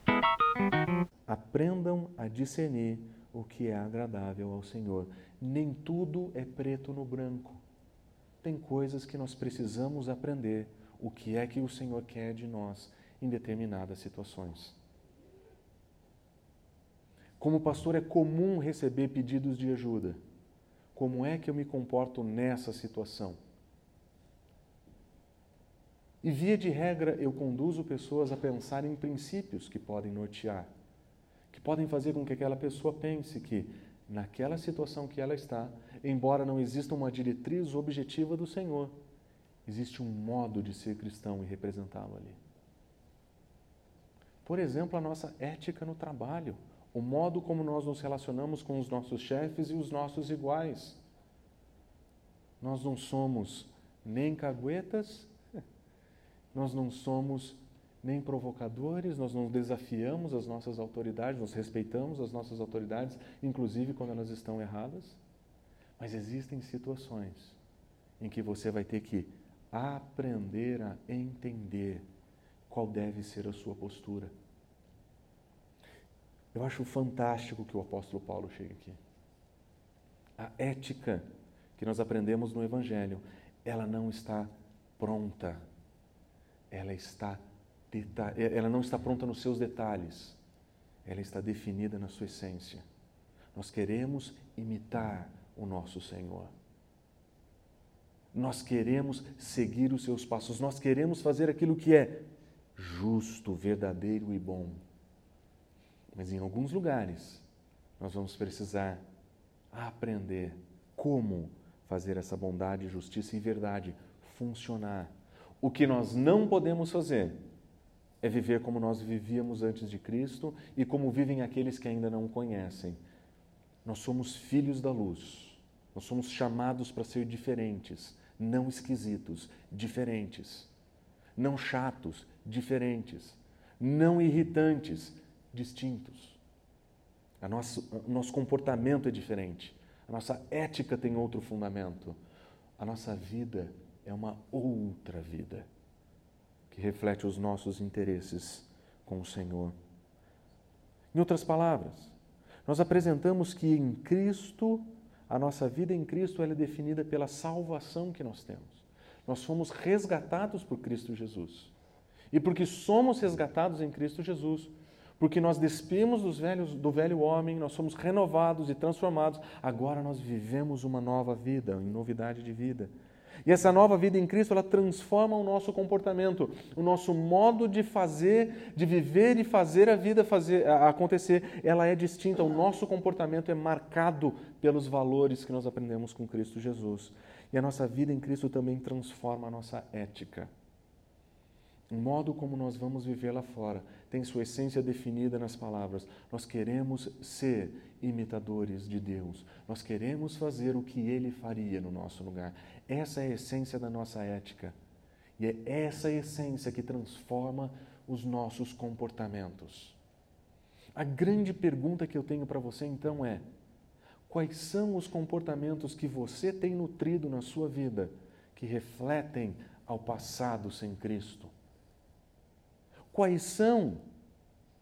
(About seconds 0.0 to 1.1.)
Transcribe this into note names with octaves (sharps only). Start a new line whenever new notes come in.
G#3 B3 E4 A4
E5 A#5 C#6 E6
A#4 D#6
G3 B3
D#3 D#4 F#4
F3 F#3